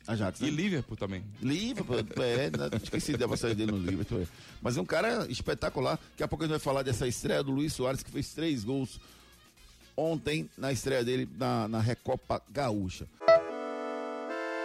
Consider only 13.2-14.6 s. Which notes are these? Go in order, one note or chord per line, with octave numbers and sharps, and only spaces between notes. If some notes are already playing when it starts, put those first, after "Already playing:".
Already playing: E4 G#4 B4 D5
E5
B3 D4 A4 E5
E4 A4 C5 F5 A5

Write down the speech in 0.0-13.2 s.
Ajax. Né? E Liverpool também. Liverpool, é, né? esqueci da passagem dele no Liverpool. É. Mas é um cara espetacular. Daqui a pouco a gente vai falar dessa estreia do Luiz Soares, que fez três gols ontem na estreia dele na, na Recopa Gaúcha.